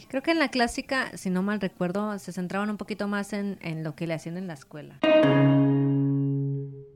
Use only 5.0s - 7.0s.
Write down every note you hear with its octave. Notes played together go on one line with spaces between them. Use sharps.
D#4
C#3